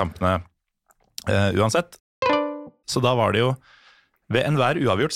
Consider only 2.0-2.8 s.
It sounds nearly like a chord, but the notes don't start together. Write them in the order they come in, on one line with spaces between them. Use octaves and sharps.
C5 B4 D4 D5